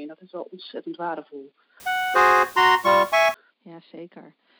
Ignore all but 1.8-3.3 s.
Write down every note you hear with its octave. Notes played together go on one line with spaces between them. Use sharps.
F#5
F#4 G#4 C5
F#4 A#5 C6
G3 F4 C#6
E5 G#5 C#6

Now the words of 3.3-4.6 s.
Ja, zeker.